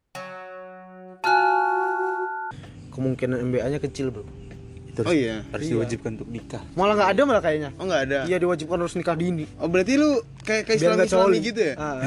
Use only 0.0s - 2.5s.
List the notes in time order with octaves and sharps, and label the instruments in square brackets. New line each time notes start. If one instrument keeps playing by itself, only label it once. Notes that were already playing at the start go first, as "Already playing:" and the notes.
[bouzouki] F#3
[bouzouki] F4 G#5 [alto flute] F#4 [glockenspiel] A5 F6 F#6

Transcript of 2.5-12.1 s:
kemungkinan MBA-nya kecil, Bro. Terus Oh iya. harus Iya. diwajibkan untuk nikah. Malah nggak ada malah kayaknya. Oh nggak ada. Iya diwajibkan harus nikah dini. Oh berarti lu kayak kayak Biar Islam Islami gitu ya? Ah,